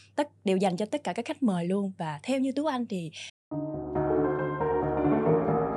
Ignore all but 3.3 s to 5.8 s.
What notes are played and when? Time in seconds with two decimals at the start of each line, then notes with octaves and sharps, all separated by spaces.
3.51 D3 D#4
3.74 D2
3.95 D2 D#4
4.10 A4
4.17 D3
4.24 C5
4.39 D3 C5
4.60 D2 A#4
4.82 D2 D#4
4.97 D4
5.04 D3
5.12 A3
5.26 A1 A#3
5.48 A1